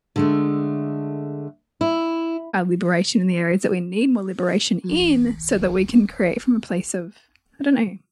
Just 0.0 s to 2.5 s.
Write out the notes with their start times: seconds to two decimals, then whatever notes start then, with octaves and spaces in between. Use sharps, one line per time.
0.16 D3 G#3 A3
1.81 E4